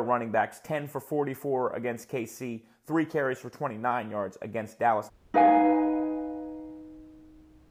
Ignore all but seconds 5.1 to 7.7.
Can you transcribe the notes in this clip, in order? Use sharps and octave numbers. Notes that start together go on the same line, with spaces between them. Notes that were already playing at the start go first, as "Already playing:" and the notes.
D#4 B4 F5 G#5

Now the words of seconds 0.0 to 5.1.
running backs 10 for 44 against KC, three carries for 29 yards against Dallas.